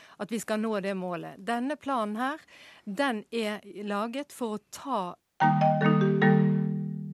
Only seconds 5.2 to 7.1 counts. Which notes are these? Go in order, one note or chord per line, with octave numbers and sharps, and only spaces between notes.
D#3 G3 A#3 D#4 G5 A#5
D#5 G5
D#3 G3 A#3 D#4 A4
G4
D#3 G3 A#3 D#4 A4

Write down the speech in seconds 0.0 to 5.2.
at vi skal nå det målet. Denne planen her, den er laget for å ta,